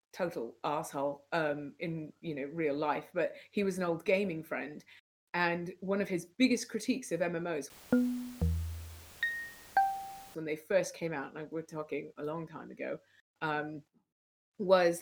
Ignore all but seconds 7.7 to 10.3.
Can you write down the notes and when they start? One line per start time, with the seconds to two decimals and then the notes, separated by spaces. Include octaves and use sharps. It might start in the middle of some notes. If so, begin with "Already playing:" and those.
7.93 B3
8.42 E2
9.23 A#6
9.77 G5